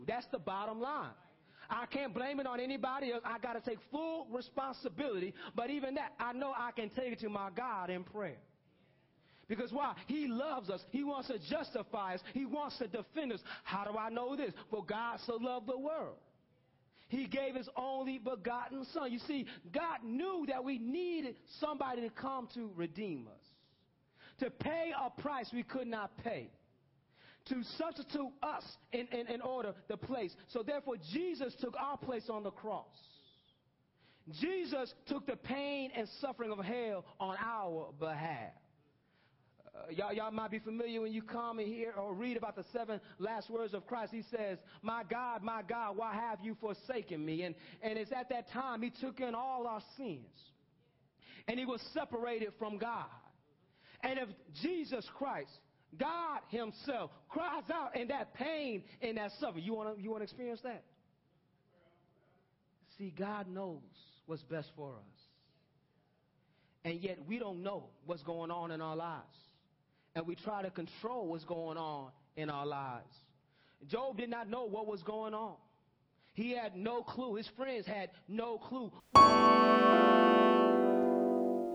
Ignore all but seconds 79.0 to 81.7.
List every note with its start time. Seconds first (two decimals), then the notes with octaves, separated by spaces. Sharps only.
79.15 G3 A3 B3 D4 E4 G#5 C#6
79.92 F4 G#4